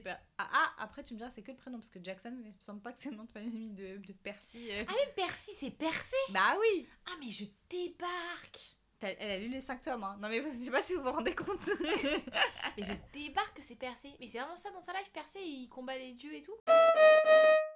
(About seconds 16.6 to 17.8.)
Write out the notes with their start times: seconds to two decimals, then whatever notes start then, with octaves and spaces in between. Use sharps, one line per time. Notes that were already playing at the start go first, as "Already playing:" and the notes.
16.68 E5
16.97 D#5
17.27 D#5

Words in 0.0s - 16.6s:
Ah, ah, après, tu me diras, c'est que le prénom, parce que Jackson, il me semble pas que c'est le nom de famille de, de Percy. euh. Ah, mais Percy, c'est Percé Bah oui Ah, mais je débarque Elle, a lu les 5 tomes, hein. Non mais je sais pas si vous vous rendez compte. Et je débarque, c'est Percé. Mais c'est vraiment ça dans sa life, Percé, il combat les dieux et tout.